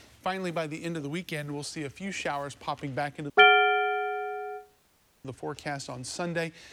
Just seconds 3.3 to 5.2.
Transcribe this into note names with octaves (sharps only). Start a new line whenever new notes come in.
G#4 F#5 F6 A6 D7 G7